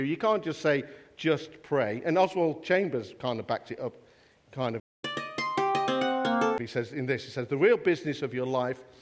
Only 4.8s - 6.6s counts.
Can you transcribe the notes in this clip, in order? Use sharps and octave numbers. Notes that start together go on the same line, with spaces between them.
D5
D#5
C6
G4
D#5
C4
F#5
A#3
A4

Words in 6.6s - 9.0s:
He says in this, he says, the real business of your life